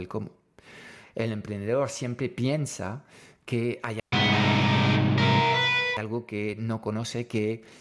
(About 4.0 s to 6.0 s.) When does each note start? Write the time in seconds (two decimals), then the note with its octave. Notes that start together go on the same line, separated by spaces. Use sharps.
4.13 C2 G#2 B3
4.33 D#4 A4
5.18 A#4 E5
5.54 B4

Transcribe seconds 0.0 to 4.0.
el cómo. El emprendedor siempre piensa que hay